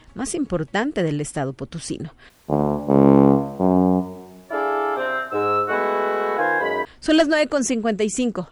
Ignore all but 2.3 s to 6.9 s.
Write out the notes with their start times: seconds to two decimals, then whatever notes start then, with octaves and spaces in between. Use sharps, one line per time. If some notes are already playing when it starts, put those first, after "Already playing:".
2.49 D2
2.88 C#2
3.60 F#2
4.51 D4 E4 G#4 A4 D5 F5
4.97 C3 C4
5.31 G#2 E6
5.69 G#3 A3 B3 E4 F#4
6.38 D#3 F4 B4 C5 G#5
6.61 F#2 G#3 D#4 B5